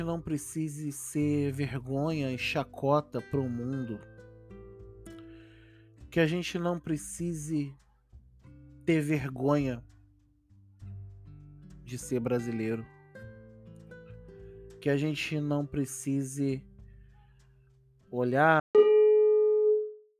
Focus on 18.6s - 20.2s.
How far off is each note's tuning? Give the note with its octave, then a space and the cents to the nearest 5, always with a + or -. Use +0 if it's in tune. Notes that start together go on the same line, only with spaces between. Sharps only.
G#4 +45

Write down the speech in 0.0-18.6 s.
não precise ser vergonha e chacota para o mundo. Que a gente não precise ter vergonha de ser brasileiro. Que a gente não precise olhar